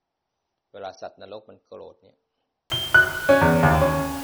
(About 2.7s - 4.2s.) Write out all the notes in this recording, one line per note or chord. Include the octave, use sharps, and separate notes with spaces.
G7
F#6
C#4
E2
D#2
C#4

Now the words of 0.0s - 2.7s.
เวลาสัตว์นรกมันโกรธเนี่ย